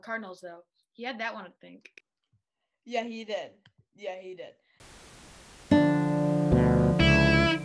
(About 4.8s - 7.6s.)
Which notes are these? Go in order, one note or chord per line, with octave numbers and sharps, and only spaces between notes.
D3 F3 D4
D2 B2
C#2 E4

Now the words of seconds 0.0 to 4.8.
Cardinals though. He had that one, I think. Yeah, he did. Yeah, he did.